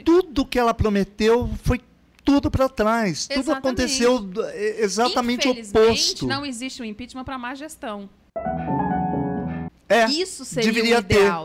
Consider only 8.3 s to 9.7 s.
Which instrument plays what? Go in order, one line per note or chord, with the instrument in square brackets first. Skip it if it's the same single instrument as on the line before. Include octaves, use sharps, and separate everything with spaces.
[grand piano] E5
E2 F#5
F#5
C#3 F#3 C#4 A5
G#5
E2 F#5
C#3 F#3 C#4
E2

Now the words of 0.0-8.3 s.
Tudo que ela prometeu foi tudo para trás. Tudo Exatamente. aconteceu do- é, exatamente Infelizmente, oposto. não existe um impeachment para má gestão.